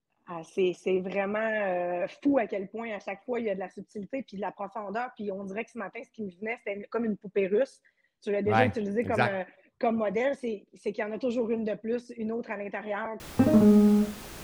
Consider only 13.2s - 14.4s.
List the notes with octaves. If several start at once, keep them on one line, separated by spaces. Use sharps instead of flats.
C4
D#4
A3
G#3